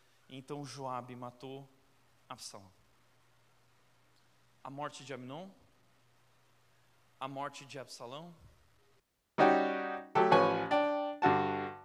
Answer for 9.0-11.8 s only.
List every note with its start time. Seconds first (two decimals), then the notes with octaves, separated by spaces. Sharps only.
9.38 G3 C#4 D#4 F#4 G4
10.15 F#3 A3 G4 A4
10.31 A1 F3 B4 C#5 G#5 C#6
10.71 D4 G5
11.22 G2 D3 F#4 A5